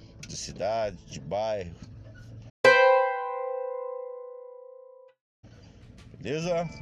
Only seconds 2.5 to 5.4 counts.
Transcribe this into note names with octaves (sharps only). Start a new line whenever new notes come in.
B4 C5 G5